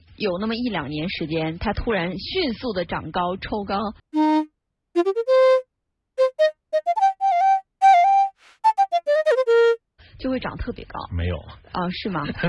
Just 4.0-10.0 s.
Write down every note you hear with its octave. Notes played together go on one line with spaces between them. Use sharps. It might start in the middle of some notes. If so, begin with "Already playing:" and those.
D#4
F4
G4
A#4
C5
C5
D#5
D#5
F5
A5
G5
G5
F5
G5
G5
F5
G5
A5
G5
F5
D5
D#5
D#5
A#4
C5
A#4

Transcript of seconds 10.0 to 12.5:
就会长特别高。没有。啊？是吗？